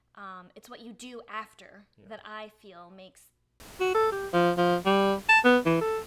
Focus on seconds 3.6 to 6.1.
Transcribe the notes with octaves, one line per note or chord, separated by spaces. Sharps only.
F#4
A4
G4
F3
F3
G3
A5
B3
E3
A4